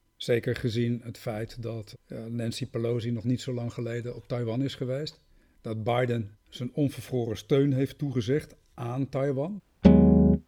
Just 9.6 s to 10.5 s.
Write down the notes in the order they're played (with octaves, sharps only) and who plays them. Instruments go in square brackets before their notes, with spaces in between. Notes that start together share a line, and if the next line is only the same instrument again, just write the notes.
[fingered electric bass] D#2 F#3 G#3 B3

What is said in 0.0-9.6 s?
Zeker gezien het feit dat Nancy Pelosi nog niet zo lang geleden op Taiwan is geweest. Dat Biden zijn onvervroren steun heeft toegezegd aan Taiwan.